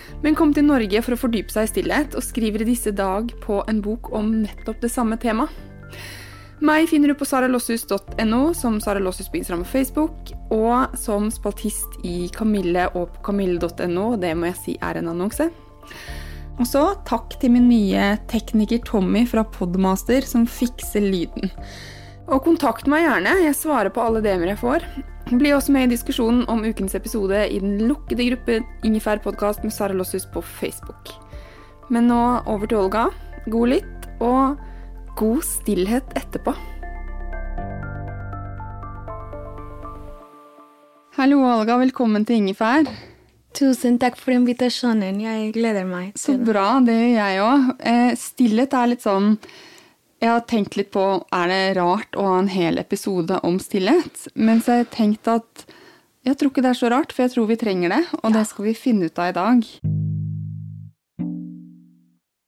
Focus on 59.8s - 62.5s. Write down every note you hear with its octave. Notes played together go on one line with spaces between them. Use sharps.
G#2 D#3
F3 B3 D4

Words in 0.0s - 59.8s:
men kom til Norge for å fordype seg i stillhet, og skriver i disse dag på en bok om nettopp det samme temaet. Meg finner du på saralossus.no, som Sara Lossus på Instagram og Facebook, og som spaltist i Kamille og på kamille.no. Det må jeg si er en annonse. Og så takk til min nye tekniker Tommy fra Podmaster, som fikser lyden. Og kontakt meg gjerne, jeg svarer på alle DM-er jeg får. Bli også med i diskusjonen om ukens episode i den lukkede gruppen Ingefær podkast med Sara Lossus på Facebook. Men nå over til Olga. God lytt, og god stillhet etterpå. Hallo, Olga. Velkommen til Ingefær. Tusen takk for invitasjonen. Jeg gleder meg. Så bra. Det gjør jeg òg. Eh, stillhet er litt sånn Jeg har tenkt litt på er det rart å ha en hel episode om stillhet. Men så har jeg tenkt at jeg tror ikke det er så rart, for jeg tror vi trenger det. Og ja. det skal vi finne ut av i dag.